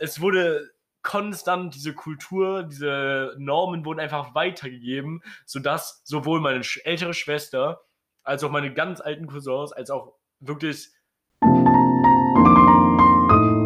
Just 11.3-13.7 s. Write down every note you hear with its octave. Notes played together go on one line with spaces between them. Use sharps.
C3 F3 A#3 D4 A5
A5
A#5
A#5
F2 D#3 A#3 D4 C6
D6
C6
A#5
C6
A2 A3 D#4 D#6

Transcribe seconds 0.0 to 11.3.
Es wurde konstant diese Kultur, diese Normen wurden einfach weitergegeben, sodass sowohl meine ältere Schwester als auch meine ganz alten Cousins, als auch wirklich